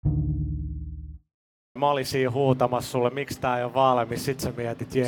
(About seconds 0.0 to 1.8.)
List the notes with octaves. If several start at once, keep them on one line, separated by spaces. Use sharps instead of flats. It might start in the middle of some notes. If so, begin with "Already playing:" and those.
A1 D2 D3 D#3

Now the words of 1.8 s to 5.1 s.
Mä olin siinä huutamassa sulle, miksi tää ei ole valmis. Sit sä mietit, jes.